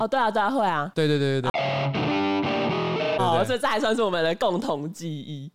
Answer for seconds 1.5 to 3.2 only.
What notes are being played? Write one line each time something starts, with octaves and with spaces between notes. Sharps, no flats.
C#3 C#5 E5 F5
B2 D3 D#3 F#3 A3
D4 G4
A2 D3 A#3 G4 D5
E3 F#4 G#4
A4 A#4 D#5